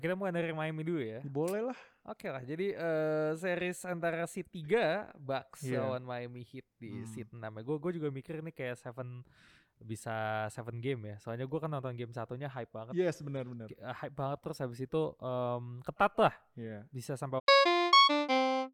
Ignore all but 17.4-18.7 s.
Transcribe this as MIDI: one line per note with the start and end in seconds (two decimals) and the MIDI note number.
17.48 17.63 73
17.65 17.88 65
17.93 18.05 85
18.09 18.23 62
18.29 18.62 60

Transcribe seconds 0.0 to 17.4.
kita mulai dari Miami dulu ya. Boleh lah. Oke lah, jadi eh, series antara seed 3 Bucks Iya. lawan Miami Heat di Hmm. seed 6 Gue gue juga mikir ini kayak seven bisa seven game ya. Soalnya gue kan nonton game satunya hype banget. Yes, benar-benar. Ki- eh, Hype banget terus habis itu em, ketat lah, Iya. bisa sampai